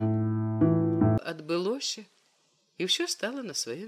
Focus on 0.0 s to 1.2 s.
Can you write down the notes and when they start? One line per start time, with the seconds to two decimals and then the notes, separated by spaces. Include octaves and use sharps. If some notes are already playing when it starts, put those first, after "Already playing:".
Already playing: A2
0.61 E3
1.01 A2